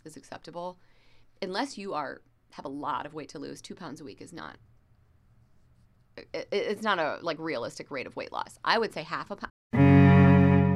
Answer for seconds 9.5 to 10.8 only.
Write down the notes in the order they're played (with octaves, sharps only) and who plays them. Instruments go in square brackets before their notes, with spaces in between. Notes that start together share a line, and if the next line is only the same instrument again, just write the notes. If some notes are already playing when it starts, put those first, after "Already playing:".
[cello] F#2 C#3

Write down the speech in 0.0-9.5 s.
is acceptable. Unless you are have a lot of weight to lose, two pounds a week is not it's not a like realistic rate of weight loss. I would say half a pound.